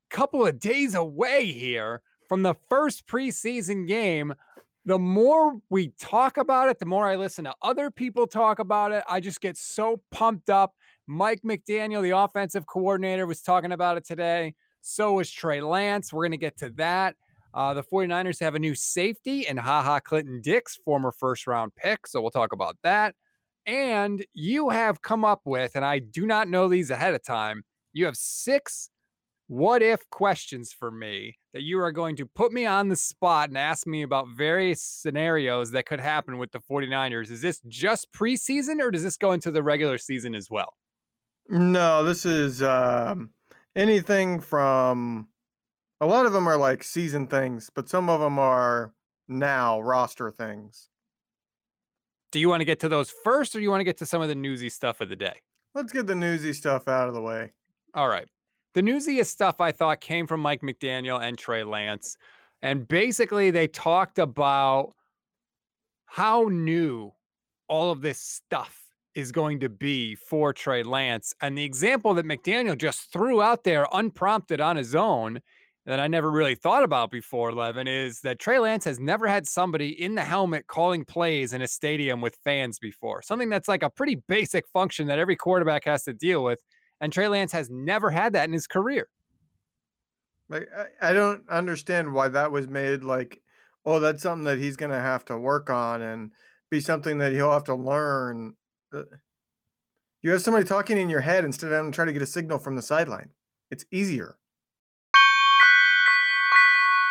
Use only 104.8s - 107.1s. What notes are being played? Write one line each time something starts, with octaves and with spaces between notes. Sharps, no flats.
C#6 G6 C#7 G7
C#6 F#6 B6
C#6 F#6 B6
C#6 F#6 B6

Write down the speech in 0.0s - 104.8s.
a couple of days away here from the first preseason game, the more we talk about it, the more I listen to other people talk about it. I just get so pumped up. Mike McDaniel, the offensive coordinator, was talking about it today. So was Trey Lance. We're going to get to that. Uh, the 49ers have a new safety and Ha Ha Clinton-Dix, former first round pick. So we'll talk about that. And you have come up with, and I do not know these ahead of time, you have six what if questions for me that you are going to put me on the spot and ask me about various scenarios that could happen with the 49ers. Is this just preseason or does this go into the regular season as well? No, this is um, anything from a lot of them are like season things, but some of them are now roster things. Do you want to get to those first or do you want to get to some of the newsy stuff of the day? Let's get the newsy stuff out of the way. All right. The newsiest stuff I thought came from Mike McDaniel and Trey Lance. And basically, they talked about how new all of this stuff is going to be for Trey Lance. And the example that McDaniel just threw out there unprompted on his own that I never really thought about before, Levin, is that Trey Lance has never had somebody in the helmet calling plays in a stadium with fans before. Something that's like a pretty basic function that every quarterback has to deal with. And Trey Lance has never had that in his career. Like I, I don't understand why that was made like, oh, that's something that he's gonna have to work on and be something that he'll have to learn. Uh, you have somebody talking in your head instead of to to get a signal from the sideline. It's easier.